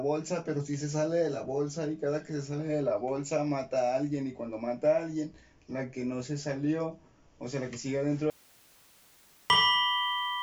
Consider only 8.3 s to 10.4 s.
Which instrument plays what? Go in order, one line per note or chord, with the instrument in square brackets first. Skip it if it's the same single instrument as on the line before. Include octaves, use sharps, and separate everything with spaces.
[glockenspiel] B5 D6 B6 G7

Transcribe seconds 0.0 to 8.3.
bolsa, pero sí se sale de la bolsa y cada que se sale de la bolsa mata a alguien y cuando mata a alguien, la que no se salió, o sea, la que sigue dentro